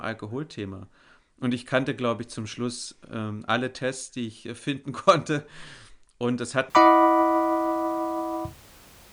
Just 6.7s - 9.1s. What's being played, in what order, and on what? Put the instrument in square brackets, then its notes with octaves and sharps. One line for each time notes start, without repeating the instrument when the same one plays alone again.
[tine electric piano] E4 D#5 F#5 B5 D6